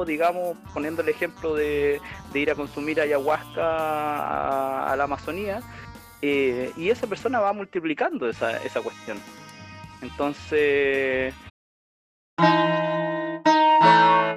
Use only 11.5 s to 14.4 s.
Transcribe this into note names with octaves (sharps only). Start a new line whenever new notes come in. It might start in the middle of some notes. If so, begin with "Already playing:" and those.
E3 D#4
D#4 A#5
E3 A3 C#5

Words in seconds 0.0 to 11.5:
digamos, poniendo el ejemplo de, de ir a consumir ayahuasca a, la Amazonía. Eh, y esa persona va multiplicando esa, esa cuestión. Entonces,